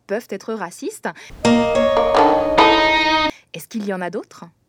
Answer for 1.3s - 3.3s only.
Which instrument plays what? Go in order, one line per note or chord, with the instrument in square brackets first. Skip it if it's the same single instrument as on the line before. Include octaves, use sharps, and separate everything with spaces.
[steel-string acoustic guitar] A#3 [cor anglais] D#5
[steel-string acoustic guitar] C#5
[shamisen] A#3
D3 D#3 A4
[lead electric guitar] D#4 [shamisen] E4 G#4 A4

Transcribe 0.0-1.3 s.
peuvent être racistes.